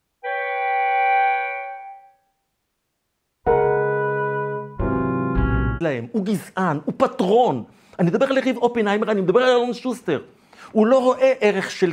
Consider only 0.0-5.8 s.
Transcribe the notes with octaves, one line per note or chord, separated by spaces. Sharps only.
B4 C#5 G5
C#3 G#3 A#4 B4 F#5
G#2 C3 E3 F#3 F4
A#1 A2 C#4